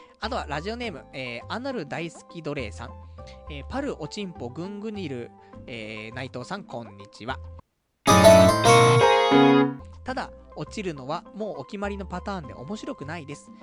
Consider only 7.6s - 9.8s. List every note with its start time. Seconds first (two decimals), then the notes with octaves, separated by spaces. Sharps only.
8.07 F#2 A2 C#4 D#4 G#4 D5 D#6
8.24 D4 A4 E5
8.49 C5
8.65 B2 A#3 A#4 C5 C#6
9.01 G#4 C5 A#5
9.31 C#3 B3 C#4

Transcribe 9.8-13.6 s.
ただ、落ちるのはもうお決まりのパターンで面白くないです。